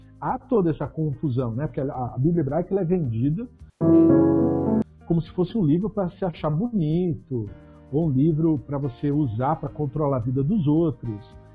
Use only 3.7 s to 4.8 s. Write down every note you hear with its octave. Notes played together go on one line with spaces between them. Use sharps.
F#1 F#2 E3 E4
C#3 C#4
B3
A3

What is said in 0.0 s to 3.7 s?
há toda essa confusão, né? Porque a, Bíblia hebraica é vendida